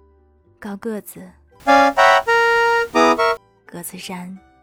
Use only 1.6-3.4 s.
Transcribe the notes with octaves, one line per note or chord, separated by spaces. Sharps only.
C#4 D5 F5 G#5
C#5 E5 F#5 G5 A#5 B5
A#4 A#5
B3 E4 G#4 A#5 D6 D#6
A#4 E5 C#6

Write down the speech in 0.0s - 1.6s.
高个子，